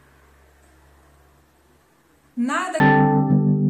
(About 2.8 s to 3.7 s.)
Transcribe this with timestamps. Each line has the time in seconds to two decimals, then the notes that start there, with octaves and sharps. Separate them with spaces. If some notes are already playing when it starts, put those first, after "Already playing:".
Already playing: D3 G3 C4 D4 G4 A4
3.29 D3 G3 B3